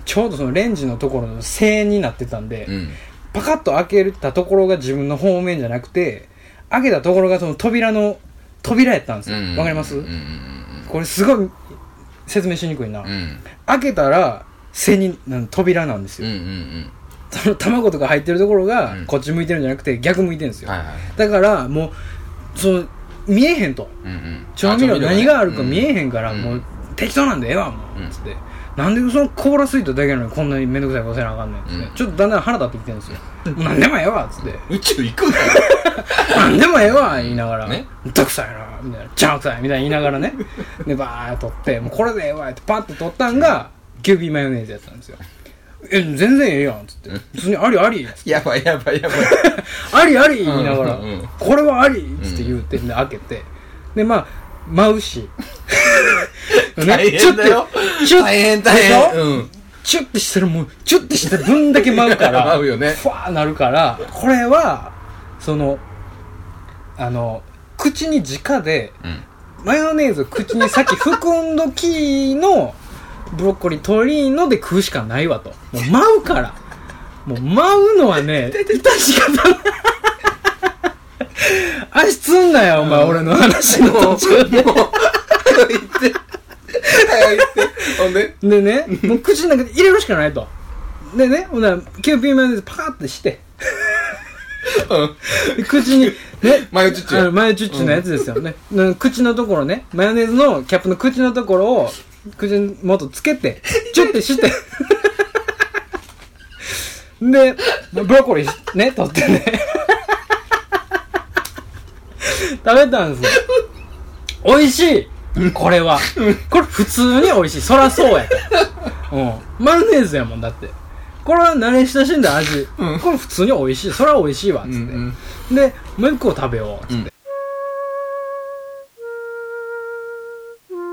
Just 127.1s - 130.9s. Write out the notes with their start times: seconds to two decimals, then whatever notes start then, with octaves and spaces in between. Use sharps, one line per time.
127.26 C#5
128.98 A#4
130.70 F#4
130.74 F4